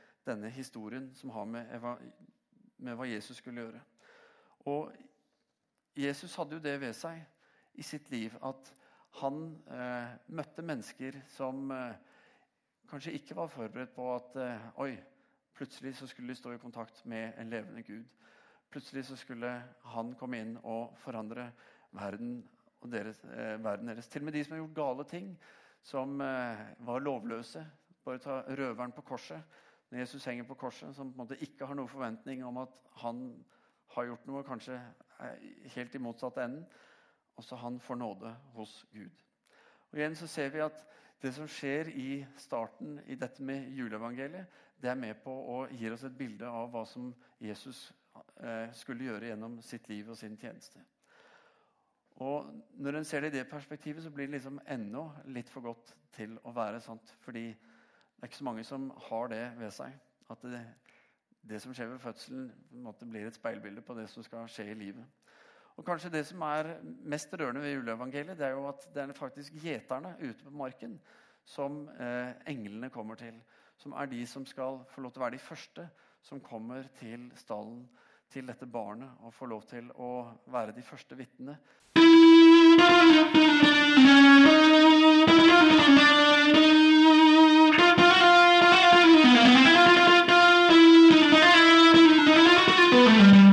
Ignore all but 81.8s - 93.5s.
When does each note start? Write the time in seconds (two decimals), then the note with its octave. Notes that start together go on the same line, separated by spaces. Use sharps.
81.97 E4
82.79 F4
82.89 F4
83.00 E4
83.10 D#4
83.35 D#4
83.48 D4
83.63 D4
83.97 C4
84.05 C#4
84.46 D#4
85.28 E4
85.39 E4
85.49 F4
85.61 D#4
85.71 D#4
85.79 D4
85.87 C#4
85.97 D4
86.54 D#4
87.79 F4
87.99 F4
88.10 F#4
88.20 F4
88.62 F4
88.72 F#4
88.82 F4
88.93 F4
89.04 E4
89.14 D#4
89.24 B3
89.35 A#3
89.45 B3
89.55 C4
89.65 E4
89.76 F4
89.87 F4
89.97 F4
90.08 F4
90.29 F4
90.70 E4
91.11 D#4
91.22 D4
91.32 D#4
91.42 F4
91.54 E4
91.94 E4
92.05 D#4
92.18 D4
92.27 D#4
92.36 E4
92.47 F4
92.58 F#4
92.68 F#4
92.78 F4
92.92 B3
93.06 A3
93.19 G3
93.33 G3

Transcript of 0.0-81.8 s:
denne historien som har med, eva, med hva Jesus skulle gjøre. Og Jesus hadde jo det ved seg i sitt liv at han eh, møtte mennesker som eh, kanskje ikke var forberedt på at eh, oi, plutselig så skulle de stå i kontakt med en levende Gud. Plutselig så skulle han komme inn og forandre verden, og deres, eh, verden deres. Til og med de som har gjort gale ting, som eh, var lovløse. Bare ta røveren på korset. Når Jesus henger på korset, som på en måte ikke har noen forventning om at han har gjort noe kanskje helt i motsatt enden. Også han får nåde hos Gud. Og igjen så ser vi at Det som skjer i starten i dette med juleevangeliet, det er med på å gi oss et bilde av hva som Jesus eh, skulle gjøre gjennom sitt liv og sin tjeneste. Og Når en ser det i det perspektivet, så blir det liksom ennå litt for godt til å være sant. Fordi det er ikke så mange som har det ved seg. At det, det som skjer ved fødselen, blir et speilbilde på det som skal skje i livet. Og kanskje Det som er mest rørende ved juleevangeliet, det er jo at det er faktisk gjeterne ute på marken som eh, englene kommer til. Som er de som skal få lov til å være de første som kommer til stallen til dette barnet og får lov til å være de første vitnene